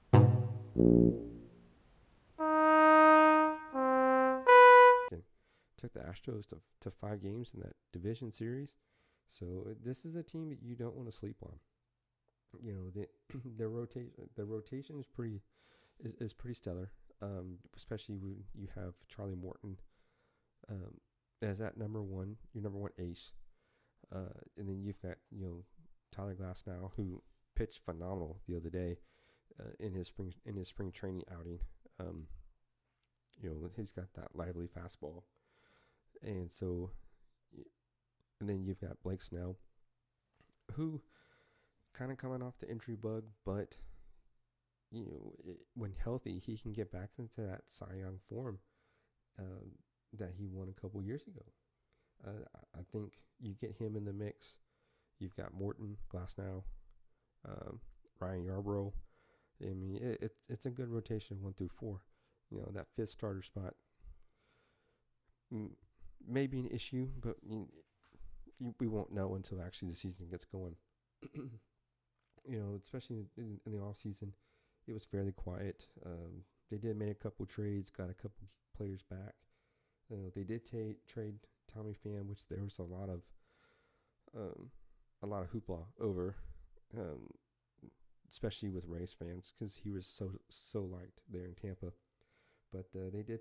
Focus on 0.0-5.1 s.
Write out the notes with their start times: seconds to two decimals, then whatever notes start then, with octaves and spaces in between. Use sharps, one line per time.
0.13 G#2 B2
0.76 A#1
2.41 D#4
3.74 C4
4.47 B4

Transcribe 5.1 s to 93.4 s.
and took the Astros to to five games in that division series. So this is a team that you don't want to sleep on. You know, the, their rotation their rotation is pretty is, is pretty stellar. Um, especially when you have Charlie Morton um, as that number one, your number one ace. Uh, and then you've got you know Tyler Glasnow who pitched phenomenal the other day uh, in his spring in his spring training outing. Um, you know he's got that lively fastball, and so, and then you've got Blake Snell, who kind of coming off the injury bug, but you know, it, when healthy, he can get back into that Cy Young form um, that he won a couple years ago. Uh, I think you get him in the mix. You've got Morton, Glasnow, um, Ryan Yarbrough. I mean, it, it, it's a good rotation, one through four. You know, that fifth starter spot may be an issue, but you, we won't know until actually the season gets going. you know, especially in, in, the off season, it was fairly quiet. Um, they did make a couple trades, got a couple players back. Uh, they did trade Tommy Pham, which there was a lot of um, a lot of hoopla over, um, especially with Rays fans because he was so so liked there in Tampa. But uh, they did